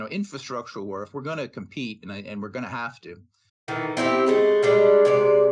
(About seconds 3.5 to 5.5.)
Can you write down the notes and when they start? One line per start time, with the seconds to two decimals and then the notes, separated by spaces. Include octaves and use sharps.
3.68 D#3 E3 A4
3.97 C4 E4 G4 G5
4.26 C#3 G#3 A3
4.63 G3 G#3 D4
5.05 C3 G#3 D5